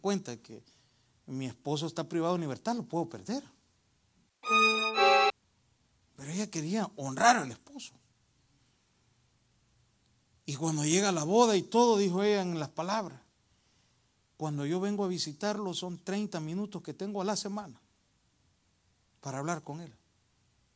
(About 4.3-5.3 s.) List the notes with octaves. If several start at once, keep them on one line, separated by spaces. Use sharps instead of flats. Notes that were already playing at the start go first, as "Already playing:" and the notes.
A3 D#6
G4 G#4 C#5 E6